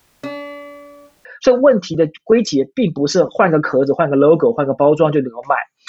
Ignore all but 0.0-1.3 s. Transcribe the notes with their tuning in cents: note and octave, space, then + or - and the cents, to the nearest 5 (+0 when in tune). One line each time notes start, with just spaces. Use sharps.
D4 -35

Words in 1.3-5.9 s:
所以问题的归结并不是换个壳子、换个 logo、换个包装就能够卖，